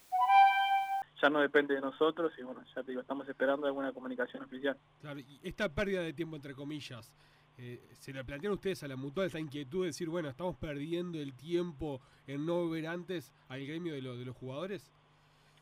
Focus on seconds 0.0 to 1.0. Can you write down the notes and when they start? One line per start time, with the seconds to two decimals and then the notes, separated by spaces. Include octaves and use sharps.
0.12 F#5
0.20 B5
0.27 G5